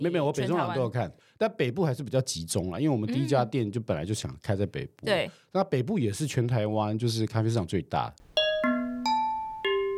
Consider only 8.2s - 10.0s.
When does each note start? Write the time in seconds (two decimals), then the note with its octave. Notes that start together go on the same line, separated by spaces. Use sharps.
8.37 D#5
8.64 B3
9.06 A5
9.65 G4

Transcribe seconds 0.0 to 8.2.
没有没有，我北中南都有看，但北部还是比较集中啦，因为我们第一家店就本来就想开在北部。对、嗯，那北部也是全台湾就是咖啡市场最大。